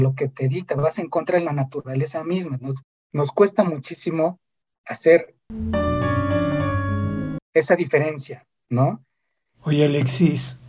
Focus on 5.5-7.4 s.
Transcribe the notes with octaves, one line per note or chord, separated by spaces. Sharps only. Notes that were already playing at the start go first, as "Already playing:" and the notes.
Already playing: A3
E2
F#3 D4 D5
B2
G2 C#4 C#5
G2
F3 D4 D5
D3
D5
G2 C#4 C#5
G2
G#3
D#3
C4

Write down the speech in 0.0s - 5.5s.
lo que te dicta, vas en contra de la naturaleza misma. Nos, nos cuesta muchísimo hacer